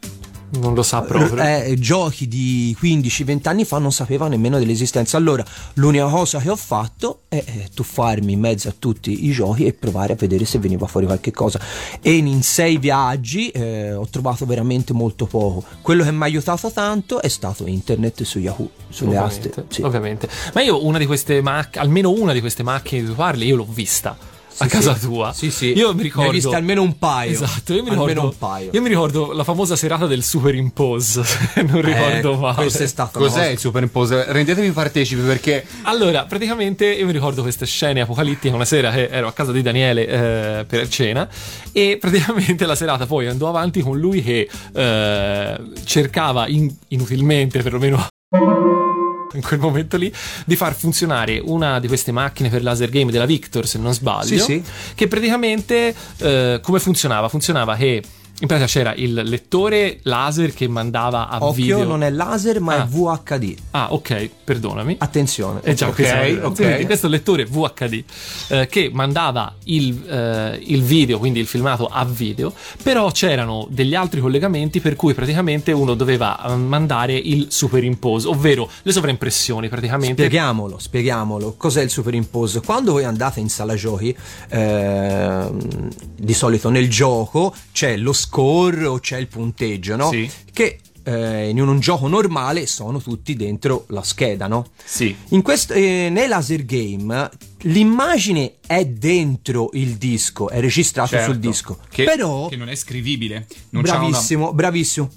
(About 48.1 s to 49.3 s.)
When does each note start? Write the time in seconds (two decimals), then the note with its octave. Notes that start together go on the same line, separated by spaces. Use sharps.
48.33 F#3
48.40 E4
48.47 G#3
48.53 F3
48.60 F4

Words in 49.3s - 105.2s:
in quel momento lì, di far funzionare una di queste macchine per laser game della Victor, se non sbaglio, Sì, sì. che praticamente eh, come funzionava? Funzionava che in pratica c'era il lettore laser che mandava a Occhio, video. non è laser, ma Ah. è VHD. Ah, ok, perdonami. Attenzione. Eh già, Ok, qui siamo- ok. quindi questo lettore VHD eh, che mandava il, eh, il video, quindi il filmato a video, però c'erano degli altri collegamenti per cui praticamente uno doveva eh, mandare il superimpose, ovvero le sovraimpressioni praticamente. Spieghiamolo, spieghiamolo. Cos'è il superimpose? Quando voi andate in sala giochi, ehm, di solito nel gioco c'è lo score o c'è il punteggio, no? Sì. Che eh, in un gioco normale sono tutti dentro la scheda, no? sì. In questo, eh, nei laser game l'immagine è dentro il disco, è registrato Certo. sul disco. Che, però che non è scrivibile. Non c'ha una- bravissimo, bravissimo.